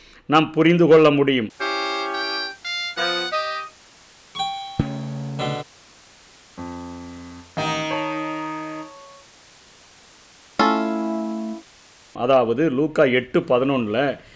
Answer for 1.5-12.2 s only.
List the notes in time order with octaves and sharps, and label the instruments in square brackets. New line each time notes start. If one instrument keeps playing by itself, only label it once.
[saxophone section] C#4 E4 G4 [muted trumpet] C5
[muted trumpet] G5
F5
[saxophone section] F3 B3 [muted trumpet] F#5
[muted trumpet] G4 [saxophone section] D#5
[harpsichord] G5 C#6
[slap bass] C#3 A3 C#4
[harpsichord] B2 D3
[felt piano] F2
[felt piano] A1 [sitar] D#3 D#4
[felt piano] C#5 A5
[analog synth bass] A3 [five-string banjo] C#4 F4 A4 [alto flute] E4